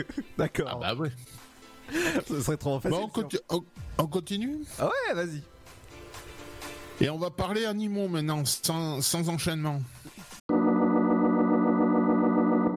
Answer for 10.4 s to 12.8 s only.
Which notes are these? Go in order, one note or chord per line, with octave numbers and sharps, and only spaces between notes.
F#3 A#3 D4 D#4 B4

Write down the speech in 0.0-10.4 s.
d'accord. ah bah ouais. Ce serait trop facile. Bon, on, conti- on- on continue? Ah ouais, vas-y. et on va parler animaux maintenant sans, sans enchaînement.